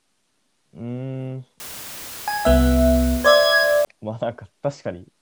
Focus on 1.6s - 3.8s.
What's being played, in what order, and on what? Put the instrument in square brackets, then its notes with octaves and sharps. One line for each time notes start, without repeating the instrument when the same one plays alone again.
[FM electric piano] G#5
C2 B3 E5
[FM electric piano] C5 D5 E5 [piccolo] G#6